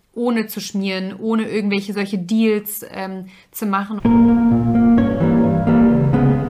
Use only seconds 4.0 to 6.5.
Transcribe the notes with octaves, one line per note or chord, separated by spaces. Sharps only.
A#2 A#3 A#4
A#3
A#2
A#3
G2 C#4 C#5
E3 G3 A#3
G2
E3 G3 A#3
C#2
C#3 G#3 B3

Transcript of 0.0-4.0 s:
Ohne zu schmieren, ohne irgendwelche solche Deals ähm, zu machen.